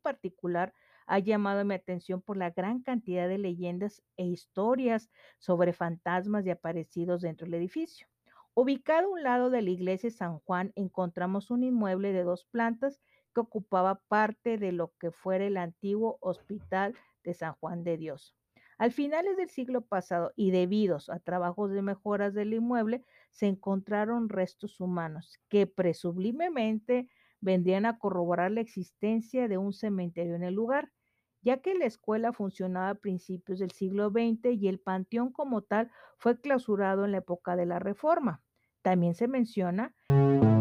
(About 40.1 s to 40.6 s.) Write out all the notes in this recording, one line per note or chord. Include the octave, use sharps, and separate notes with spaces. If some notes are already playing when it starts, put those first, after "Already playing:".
Already playing: C#3
A2